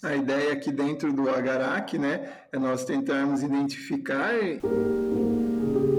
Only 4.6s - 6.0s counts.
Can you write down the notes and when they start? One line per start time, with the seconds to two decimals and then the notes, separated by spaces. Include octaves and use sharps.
4.63 G#2 G3 A#3 G4 A#4
5.11 G#2 G3 A#3
5.60 C#2 C#3 G#3 G#4
5.75 G4